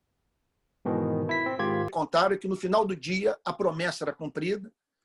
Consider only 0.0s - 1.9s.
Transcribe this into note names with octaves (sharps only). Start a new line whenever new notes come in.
G#2 B2 D#3 E3
E4 B6
C4
G#2 D#3 F4 G4 G#6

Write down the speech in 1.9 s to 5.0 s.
contaram é que no final do dia a promessa era cumprida